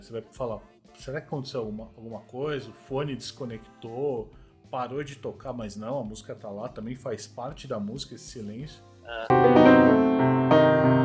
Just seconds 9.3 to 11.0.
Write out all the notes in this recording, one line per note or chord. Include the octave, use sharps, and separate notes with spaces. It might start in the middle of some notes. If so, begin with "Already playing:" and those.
Already playing: E2 C3 D#3 F#4 G4 C5
B3
F#3 D#4
C4
A3
C3
D#3 D#4
C3